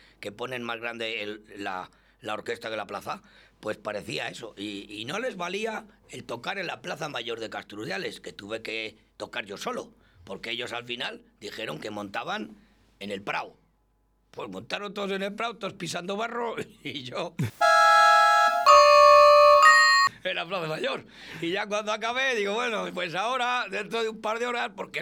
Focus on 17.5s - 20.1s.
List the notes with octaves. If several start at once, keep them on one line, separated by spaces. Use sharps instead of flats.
E5 F5 G#5
D5 C#6 D#6
D#6 A#6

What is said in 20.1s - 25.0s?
en la Plaza Mayor. Y ya cuando acabé, digo, bueno, pues ahora, dentro de un par de horas, porque